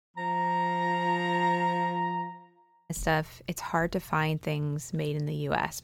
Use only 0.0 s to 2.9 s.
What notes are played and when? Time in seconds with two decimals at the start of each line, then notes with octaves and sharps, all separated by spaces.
0.16 F3 A#5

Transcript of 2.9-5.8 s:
of stuff, it's hard to find things made in the US.